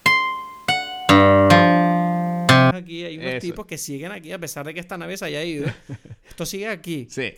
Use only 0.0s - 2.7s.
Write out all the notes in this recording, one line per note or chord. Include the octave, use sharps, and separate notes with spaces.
C6
F#5
G2
F3
C3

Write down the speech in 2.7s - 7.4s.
aquí, hay unos Eso. tipos que siguen aquí a pesar de que esta nave se haya ido. Esto sigue aquí. Sí.